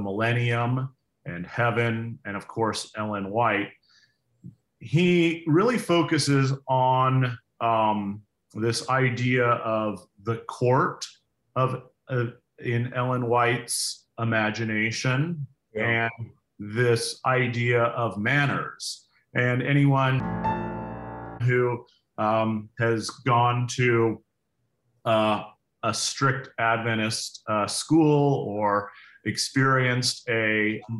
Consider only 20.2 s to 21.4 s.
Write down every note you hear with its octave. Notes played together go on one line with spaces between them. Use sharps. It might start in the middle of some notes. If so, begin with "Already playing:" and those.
Already playing: A#1 A2
A5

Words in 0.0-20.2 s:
millennium and heaven, and of course, Ellen White. He really focuses on um, this idea of the court of uh, in Ellen White's imagination yeah. and this idea of manners. And anyone